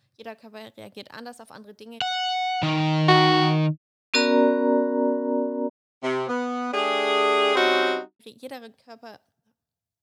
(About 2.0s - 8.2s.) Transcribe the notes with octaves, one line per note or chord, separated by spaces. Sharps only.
F#5
D#3
F#4
B3 C#4 F#4 A#4 D5 A#5
C3
B3
A3 D4 G4 G#4
G3 C4 C#4 D#4 F#4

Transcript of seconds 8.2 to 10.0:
Jeder Körper,